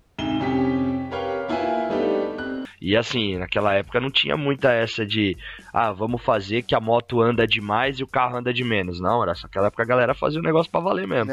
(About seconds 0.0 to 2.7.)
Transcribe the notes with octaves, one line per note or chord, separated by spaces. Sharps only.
D2 G#2 C3 E7 G7
F2 C3 C#4 G4 G5 B6
G4 A#4 B4 C#5 F5 G5
A#3 E4 F4 B4 E5 G#5
G3 A3 B3 D4 D#4 G4
C4 F#6